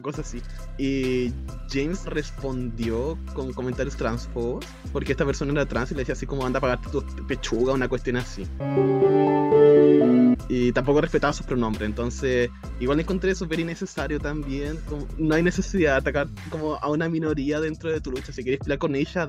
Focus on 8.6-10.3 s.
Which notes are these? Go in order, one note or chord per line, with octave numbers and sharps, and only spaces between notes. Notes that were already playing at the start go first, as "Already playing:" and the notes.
Already playing: C#3 C#4 D5
G4
D3 D4 G4
A5
D3 D4 A4
F#4
B2 B3 E5